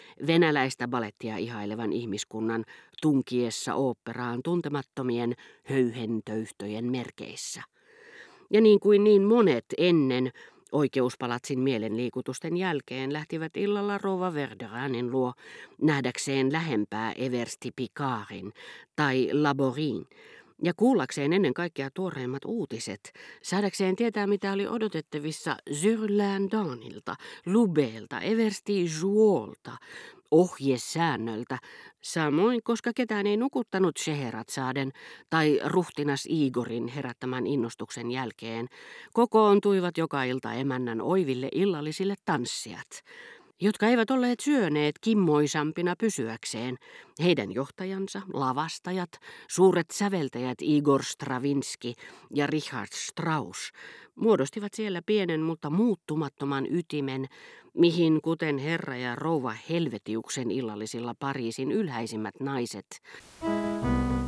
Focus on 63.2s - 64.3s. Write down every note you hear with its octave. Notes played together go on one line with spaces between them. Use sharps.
G#3 E4
C2 B3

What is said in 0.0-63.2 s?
venäläistä balettia ihailevan ihmiskunnan tunkiessa oopperaan tuntemattomien höyhentöyhtöjen merkeissä. Ja niin kuin niin monet ennen, Oikeuspalatsin mielenliikutusten jälkeen lähtivät illalla Rova Verderanin luo nähdäkseen lähempää Eversti Picardin tai Laborin, ja kuullakseen ennen kaikkea tuoreimmat uutiset, saadakseen tietää mitä oli odotettavissa Zyrlään Daanilta, Lubeelta, Eversti Juolta, ohjesäännöltä, samoin koska ketään ei nukuttanut saaden tai ruhtinas Igorin herättämän innostuksen jälkeen, kokoontuivat joka ilta emännän oiville illallisille tanssijat, jotka eivät olleet syöneet kimmoisampina pysyäkseen. Heidän johtajansa, lavastajat, suuret säveltäjät Igor Stravinski ja Richard Strauss muodostivat siellä pienen mutta muuttumattoman ytimen, mihin kuten herra ja rouva Helvetiuksen illallisilla Pariisin ylhäisimmät naiset